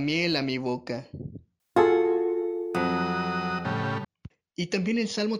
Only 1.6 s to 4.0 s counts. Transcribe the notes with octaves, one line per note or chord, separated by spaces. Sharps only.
F4 F#4 G#4 A4
F2 F#3 D#6
A2 C#3 G3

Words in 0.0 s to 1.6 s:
miel a mi boca.